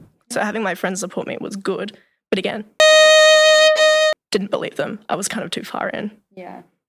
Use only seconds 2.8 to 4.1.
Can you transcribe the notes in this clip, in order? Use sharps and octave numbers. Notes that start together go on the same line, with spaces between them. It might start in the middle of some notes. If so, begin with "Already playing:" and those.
Already playing: D#5
D#5